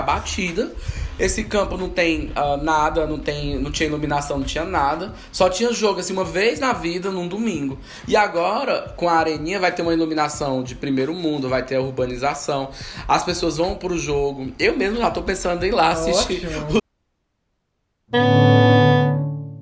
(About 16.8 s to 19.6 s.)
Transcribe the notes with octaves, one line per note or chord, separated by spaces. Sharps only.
A2 D3 B3 C#4